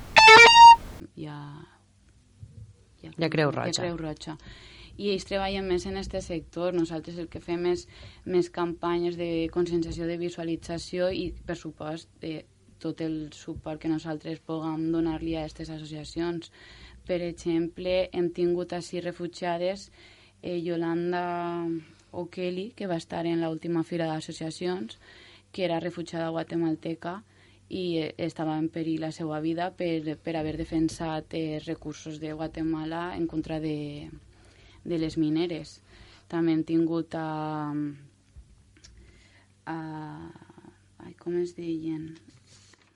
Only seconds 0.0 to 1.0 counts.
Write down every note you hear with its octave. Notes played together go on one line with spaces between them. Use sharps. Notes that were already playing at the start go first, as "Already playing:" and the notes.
A5
A4
A#4
A#5